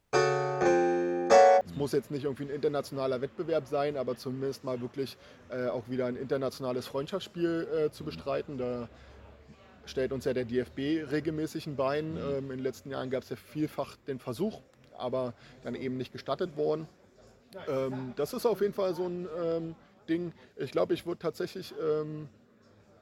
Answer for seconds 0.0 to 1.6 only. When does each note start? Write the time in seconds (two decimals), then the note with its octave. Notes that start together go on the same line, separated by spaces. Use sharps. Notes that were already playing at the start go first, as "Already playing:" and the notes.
0.13 C#3 F#4 A4
0.61 F2 C4
1.30 A#3 C#4 A4 E5 F#5 C#6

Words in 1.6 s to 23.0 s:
Es muss jetzt nicht irgendwie ein internationaler Wettbewerb sein, aber zumindest mal wirklich äh, auch wieder ein internationales Freundschaftsspiel äh, zu bestreiten. Da stellt uns ja der DFB regelmäßig ein Bein. Ähm, in den letzten Jahren gab es ja vielfach den Versuch, aber dann eben nicht gestattet worden. Ähm, das ist auf jeden Fall so ein ähm, Ding. Ich glaube, ich würde tatsächlich ähm,